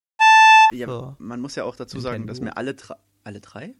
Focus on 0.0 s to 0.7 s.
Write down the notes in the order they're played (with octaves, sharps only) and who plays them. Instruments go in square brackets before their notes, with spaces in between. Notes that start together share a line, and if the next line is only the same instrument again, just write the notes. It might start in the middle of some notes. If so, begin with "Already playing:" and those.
[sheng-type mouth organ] A5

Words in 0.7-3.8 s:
ja, man muss ja auch dazu sagen, Nintendo. dass wir alle drei, alle drei?